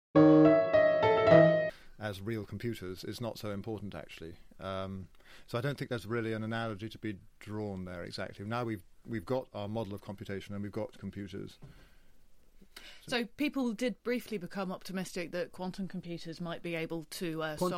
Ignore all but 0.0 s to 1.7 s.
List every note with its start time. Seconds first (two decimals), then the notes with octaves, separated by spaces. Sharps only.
0.16 D#3 C#5
0.45 E5
0.74 D#5
1.03 A4
1.17 A4
1.27 E5
1.31 E3 D#5